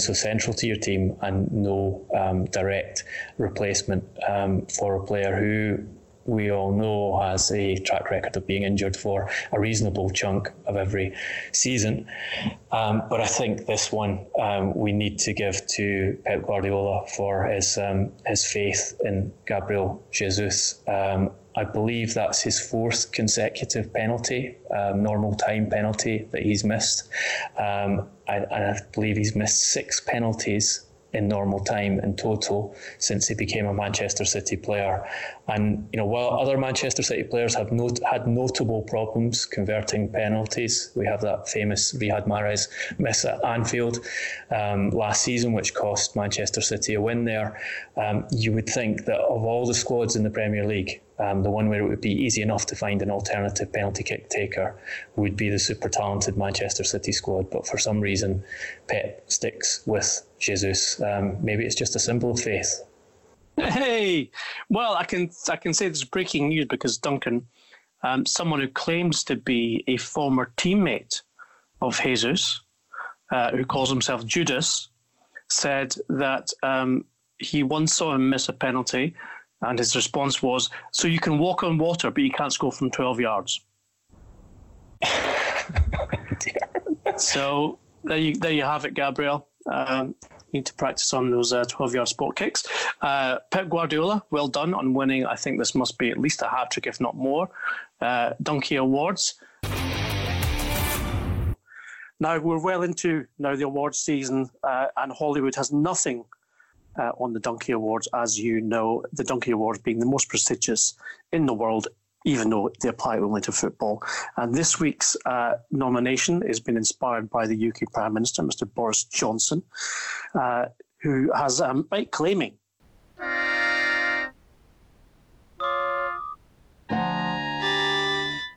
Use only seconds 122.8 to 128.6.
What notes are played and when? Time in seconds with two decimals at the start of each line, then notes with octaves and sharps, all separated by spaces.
123.21 C4 D#4 F4 D5 F5 A#5
125.60 F4 C#5 D6 D#6
126.90 D2 F3 C5 F#5 G#5 A#5
127.62 G4 B5 A6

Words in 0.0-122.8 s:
so central to your team and no um, direct replacement um, for a player who we all know has a track record of being injured for a reasonable chunk of every season. Um, but I think this one um, we need to give to Pep Guardiola for his um, his faith in Gabriel Jesus. Um, I believe that's his fourth consecutive penalty, um, normal time penalty that he's missed. Um, I, and I believe he's missed six penalties in normal time in total since he became a Manchester City player. And you know, while other Manchester City players have not, had notable problems converting penalties, we have that famous Riyad Mahrez miss at Anfield um, last season, which cost Manchester City a win there. Um, you would think that of all the squads in the Premier League, um, the one where it would be easy enough to find an alternative penalty kick taker would be the super talented Manchester City squad. But for some reason, Pep sticks with Jesus. Um, maybe it's just a symbol of faith. Hey, well, I can I can say this is breaking news because Duncan, um, someone who claims to be a former teammate of Jesus, uh, who calls himself Judas, said that um, he once saw him miss a penalty and his response was, "So you can walk on water, but you can't score from twelve yards." so there you there you have it, Gabriel. Um, need to practice on those uh, 12 yard spot kicks. Uh, Pep Guardiola, well done on winning. I think this must be at least a hat trick, if not more. Uh, Donkey Awards. Now we're well into now the awards season, uh, and Hollywood has nothing uh, on the Donkey Awards, as you know, the Donkey Awards being the most prestigious in the world, even though they apply only to football. And this week's uh, nomination has been inspired by the UK Prime Minister, Mr. Boris Johnson, uh, who has, um, by claiming